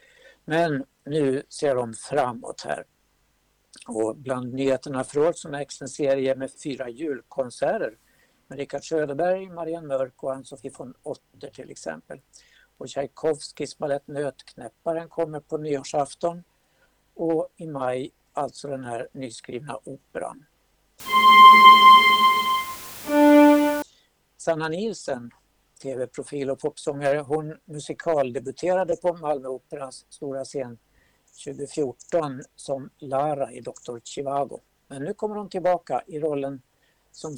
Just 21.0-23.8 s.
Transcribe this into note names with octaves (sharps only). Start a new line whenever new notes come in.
C6
D4